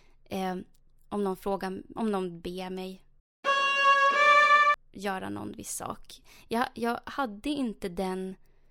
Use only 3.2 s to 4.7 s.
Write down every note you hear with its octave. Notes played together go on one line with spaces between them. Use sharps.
C#5
D5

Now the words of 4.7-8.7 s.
göra någon viss sak. Jag, jag hade inte den